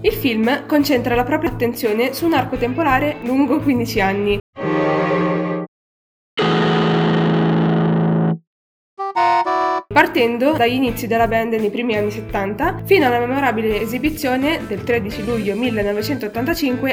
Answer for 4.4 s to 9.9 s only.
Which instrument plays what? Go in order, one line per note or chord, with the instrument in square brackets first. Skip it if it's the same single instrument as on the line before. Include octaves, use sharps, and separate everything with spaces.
[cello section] D#3 F3 G4 G#4 C#5
[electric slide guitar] E3 A3 E4 F#4 G#4 A4
[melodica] G4
F4 F#5 A#5
E4 F#4 D5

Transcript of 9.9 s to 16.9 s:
partendo dagli inizi della band nei primi anni 70 fino alla memorabile esibizione del 13 luglio 1985